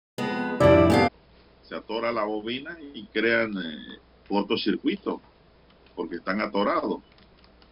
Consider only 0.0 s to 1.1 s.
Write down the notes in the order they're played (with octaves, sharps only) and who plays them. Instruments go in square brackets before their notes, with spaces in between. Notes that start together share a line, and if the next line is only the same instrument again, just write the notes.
[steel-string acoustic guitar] F2 G#3 B3
[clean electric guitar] C2 F2 A2 [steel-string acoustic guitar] G3 D4 [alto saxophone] E4 [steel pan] D5
[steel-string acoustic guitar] G#3 G4 F5 [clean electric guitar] A3 B3 C4